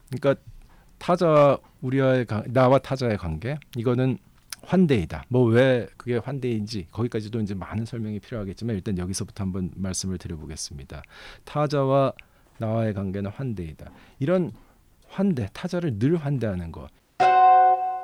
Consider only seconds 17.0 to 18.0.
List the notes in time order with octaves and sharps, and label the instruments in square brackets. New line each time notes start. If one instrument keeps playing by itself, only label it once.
[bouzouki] F#4 C5 F5 F#5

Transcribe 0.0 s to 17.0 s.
그러니까 타자 우리와의 나와 타자의 관계 이거는 환대이다. 뭐 왜 그게 환대인지 거기까지도 이제 많은 설명이 필요하겠지만 일단 여기서부터 한번 말씀을 드려보겠습니다. 타자와 나와의 관계는 환대이다. 이런 환대, 타자를 늘 환대하는 것.